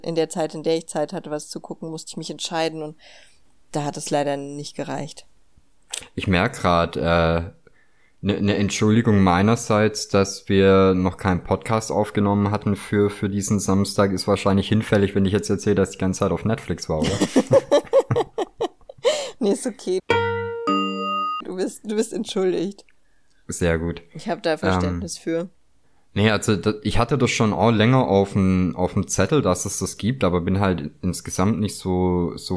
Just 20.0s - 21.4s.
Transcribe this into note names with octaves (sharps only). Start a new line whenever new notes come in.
G2 A#4 F#6 B6
G3 D4 D#6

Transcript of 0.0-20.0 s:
in der Zeit, in der ich Zeit hatte, was zu gucken, musste ich mich entscheiden und da hat es leider nicht gereicht. Ich merke gerade, äh, eine ne Entschuldigung meinerseits, dass wir noch keinen Podcast aufgenommen hatten für, für diesen Samstag, ist wahrscheinlich hinfällig, wenn ich jetzt erzähle, dass ich die ganze Zeit auf Netflix war, oder? nee, ist okay,